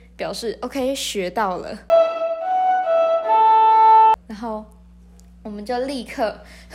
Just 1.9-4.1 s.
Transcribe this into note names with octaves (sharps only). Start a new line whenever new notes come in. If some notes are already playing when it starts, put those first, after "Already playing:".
Already playing: E5
F#5
E5
A4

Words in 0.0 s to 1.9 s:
表示 OK 学到了。